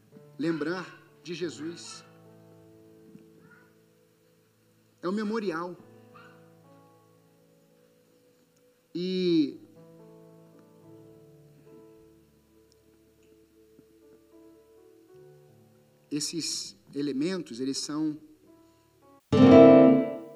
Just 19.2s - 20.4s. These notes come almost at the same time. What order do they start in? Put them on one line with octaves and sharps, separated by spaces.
D3 C4 A#3 F#4 E4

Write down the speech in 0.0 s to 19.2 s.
lembrar de Jesus. É um memorial. E esses elementos, eles são